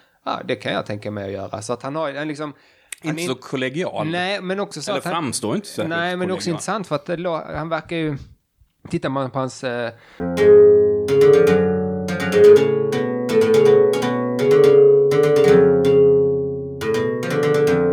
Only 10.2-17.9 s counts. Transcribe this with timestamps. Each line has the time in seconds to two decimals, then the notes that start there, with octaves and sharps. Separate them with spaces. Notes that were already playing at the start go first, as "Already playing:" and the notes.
Already playing: F2 F3
10.37 G#2 G#3
11.08 C#3
11.21 D3
11.33 F3
11.47 F#2 F#3
12.08 F3
12.20 F#2 F#3
12.32 G#2 G#3
12.44 A2 A3
12.56 C#3 C#4
12.92 B2 B3
13.29 A2 A3
13.41 A2 A3
13.54 C#3 C#4
13.65 B2 B3
13.93 C#4
14.02 B2 B3
14.39 C#3 C#4
14.51 D3
14.64 C#3
15.11 D3
15.23 D3
15.36 C#3
15.44 F2 F3 F#3
15.85 C#3
16.81 A2
16.94 B2
17.23 F3
17.30 D3
17.43 D3
17.54 D3
17.67 F2 F3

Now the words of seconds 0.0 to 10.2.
ah, det kan jag tänka mig att göra. Så att han har han liksom... han Inte är så kollegial. Nej, men också så Eller att han, framstår inte särskilt Nej, men också kollegial. intressant för att det, han verkar ju... Tittar man på hans eh,